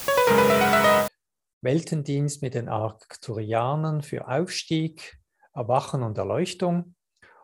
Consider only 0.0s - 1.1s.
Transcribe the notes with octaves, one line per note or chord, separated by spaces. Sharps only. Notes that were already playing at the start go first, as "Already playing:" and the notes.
C#5
B4
G#1 F#2 C#3 G#3 A#4
B4
E5
F#5
E5
D#5